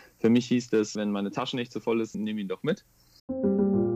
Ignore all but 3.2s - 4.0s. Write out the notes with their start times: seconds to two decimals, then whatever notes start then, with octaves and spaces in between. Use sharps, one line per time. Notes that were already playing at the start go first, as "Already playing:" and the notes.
3.29 C4
3.43 G3
3.58 G3
3.73 A#2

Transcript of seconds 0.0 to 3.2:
Für mich hieß das, wenn meine Tasche nicht zu voll ist, nimm ihn doch mit.